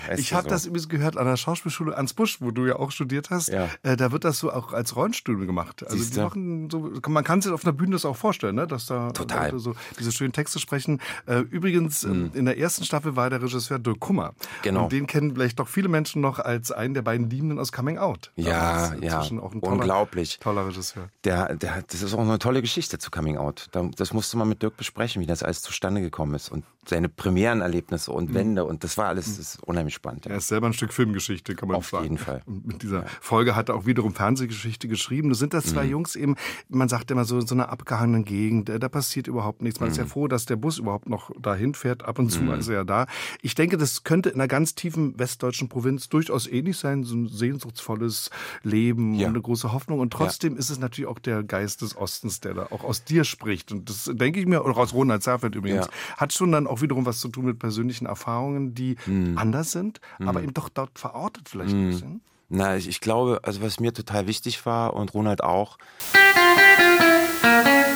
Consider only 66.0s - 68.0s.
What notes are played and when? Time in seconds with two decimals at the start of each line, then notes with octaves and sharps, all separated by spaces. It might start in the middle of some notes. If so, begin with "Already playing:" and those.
66.15 G4
66.36 F4
66.58 G4
66.79 F4
67.01 E4
67.44 A#3
67.66 C#4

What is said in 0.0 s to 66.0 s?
Ja. Ich habe so. das übrigens gehört an der Schauspielschule Ans Busch, wo du ja auch studiert hast. Ja. Äh, da wird das so auch als Rollenstudio gemacht. Also die machen so, man kann sich auf einer Bühne das auch vorstellen, ne? dass da Total. Leute so diese schönen Texte sprechen. Äh, übrigens, mhm. in der ersten Staffel war der Regisseur Dirk Kummer. Genau. Und den kennen vielleicht doch viele Menschen noch als einen der beiden Liebenden aus Coming Out. Ja, ja. Auch ein toller, Unglaublich. Toller Regisseur. Der, der, das ist auch eine tolle Geschichte zu Coming Out. Das musste man mit Dirk besprechen, wie das alles zustande gekommen ist. Und seine Premierenerlebnisse und mhm. Wände und das war alles das ist unheimlich spannend. Ja. Er ist selber ein Stück Filmgeschichte, kann man Auf sagen. Auf jeden Fall. Und mit dieser ja. Folge hat er auch wiederum Fernsehgeschichte geschrieben. Du sind das zwei mhm. Jungs eben, man sagt immer so, in so einer abgehangenen Gegend, da passiert überhaupt nichts. Man mhm. ist ja mhm. froh, dass der Bus überhaupt noch dahin fährt. Ab und zu mhm. ist er ja da. Ich denke, das könnte in einer ganz tiefen westdeutschen Provinz durchaus ähnlich sein, so ein sehnsuchtsvolles Leben ja. und eine große Hoffnung. Und trotzdem ist es natürlich auch der Geist des Ostens, der da auch aus dir spricht. Und das denke ich mir, oder aus Ronald Zerfeld übrigens, hat schon dann auch wiederum was zu tun mit persönlichen Erfahrungen, die mhm. anders sind, mhm. aber eben doch dort verortet vielleicht ein mhm. bisschen. Na, ich, ich glaube, also was mir total wichtig war und Ronald auch,